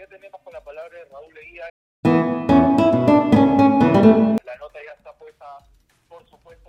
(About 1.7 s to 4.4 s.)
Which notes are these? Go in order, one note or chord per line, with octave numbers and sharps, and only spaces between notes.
E3 B3
E2 C#4
E4
B2
D4
B3
D2 C#4
C#4
C#3 E3 B3
G3
A3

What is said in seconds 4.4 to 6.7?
la nota ya está puesta, por supuesto,